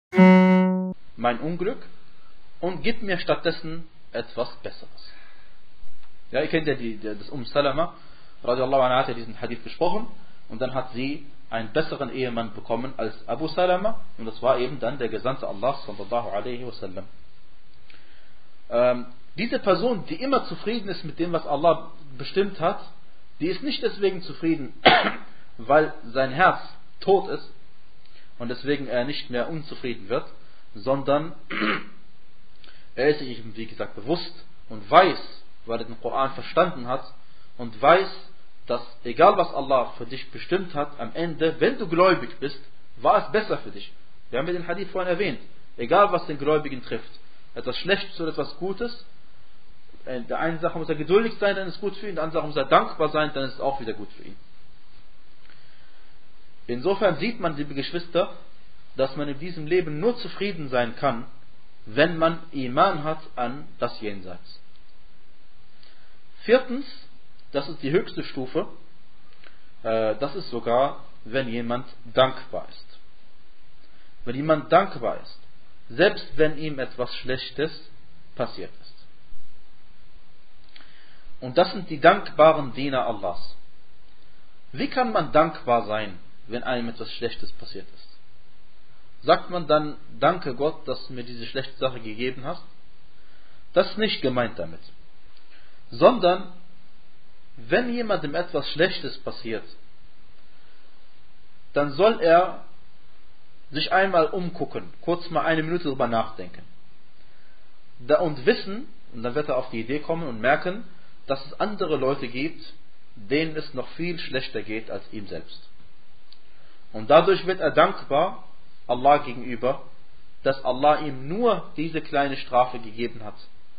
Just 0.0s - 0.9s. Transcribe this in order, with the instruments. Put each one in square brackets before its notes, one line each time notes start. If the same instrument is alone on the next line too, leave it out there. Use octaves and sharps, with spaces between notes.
[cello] F#3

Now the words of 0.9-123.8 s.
mein Unglück und gib mir stattdessen etwas Besseres. Ja, ihr kennt ja die, das Um Salama, radiallahu anha hat ja diesen Hadith gesprochen und dann hat sie einen besseren Ehemann bekommen als Abu Salama und das war eben dann der Gesandte Allah sallallahu alaihi wasallam. Ähm, diese Person, die immer zufrieden ist mit dem, was Allah bestimmt hat, die ist nicht deswegen zufrieden, weil sein Herz tot ist und deswegen er nicht mehr unzufrieden wird, sondern er ist sich, wie gesagt, bewusst und weiß, weil er den Koran verstanden hat und weiß, dass egal was Allah für dich bestimmt hat, am Ende, wenn du gläubig bist, war es besser für dich. Wir haben den Hadith vorhin erwähnt. Egal was den Gläubigen trifft, etwas Schlechtes oder etwas Gutes, in äh, der einen Sache muss er geduldig sein, dann ist es gut für ihn, in der anderen Sache muss er dankbar sein, dann ist es auch wieder gut für ihn. Insofern sieht man, liebe Geschwister, dass man in diesem Leben nur zufrieden sein kann, wenn man Iman hat an das Jenseits. Viertens, das ist die höchste Stufe, äh, das ist sogar, wenn jemand dankbar ist. Wenn jemand dankbar ist, selbst wenn ihm etwas Schlechtes passiert ist. Und das sind die dankbaren Diener Allahs. Wie kann man dankbar sein, wenn einem etwas Schlechtes passiert ist? Sagt man dann, danke Gott, dass du mir diese schlechte Sache gegeben hast? Das ist nicht gemeint damit. Sondern wenn jemandem etwas Schlechtes passiert, dann soll er sich einmal umgucken, kurz mal eine Minute darüber nachdenken. und wissen, und dann wird er auf die Idee kommen und merken, dass es andere Leute gibt, denen es noch viel schlechter geht als ihm selbst. Und dadurch wird er dankbar Allah gegenüber, dass Allah ihm nur diese kleine Strafe gegeben hat.